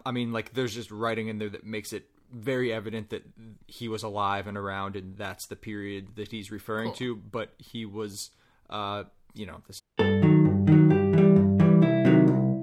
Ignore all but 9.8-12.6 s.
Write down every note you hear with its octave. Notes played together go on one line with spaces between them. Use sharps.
G2 A4
D#3 F#3
G2
D#3 F#3
G2 G4
E3 G3
G2
E3 G3
C2 E4
C3 D#3 F#3
C2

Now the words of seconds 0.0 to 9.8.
I mean, like there's just writing in there that makes it very evident that he was alive and around, and that's the period that he's referring Cool. to. But he was, uh, you know, this